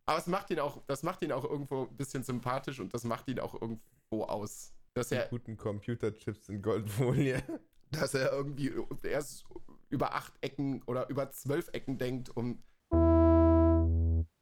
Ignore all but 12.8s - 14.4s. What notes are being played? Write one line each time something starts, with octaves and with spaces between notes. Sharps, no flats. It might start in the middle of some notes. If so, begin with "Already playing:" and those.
E2 E4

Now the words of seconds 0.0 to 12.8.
Aber es macht ihn auch, das macht ihn auch irgendwo ein bisschen sympathisch und das macht ihn auch irgendwo aus. Dass er, Die guten Computerchips in Goldfolie. dass er irgendwie erst über acht Ecken oder über zwölf Ecken denkt, um